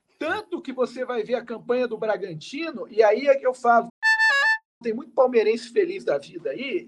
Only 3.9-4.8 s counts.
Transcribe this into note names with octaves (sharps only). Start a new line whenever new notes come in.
A5
A5
C#5
A5